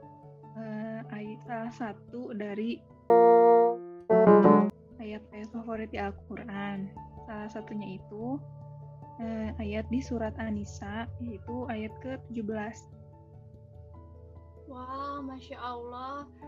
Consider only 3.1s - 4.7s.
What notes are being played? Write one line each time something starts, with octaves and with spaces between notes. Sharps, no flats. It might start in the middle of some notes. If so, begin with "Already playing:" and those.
Already playing: F3 A#3
F#3 A3
F3 G3 G#3
D3 F#3 G#3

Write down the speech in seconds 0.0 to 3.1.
uh, ayat salah satu dari